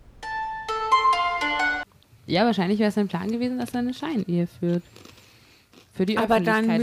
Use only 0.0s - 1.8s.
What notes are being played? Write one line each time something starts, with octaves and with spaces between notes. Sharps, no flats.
A5
A4
C6
F4
D4
F#5